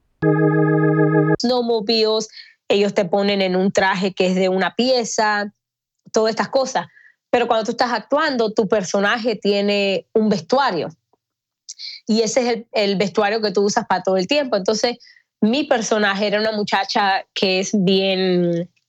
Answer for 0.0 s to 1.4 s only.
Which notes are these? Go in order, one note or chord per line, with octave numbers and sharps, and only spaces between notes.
D#3 G#4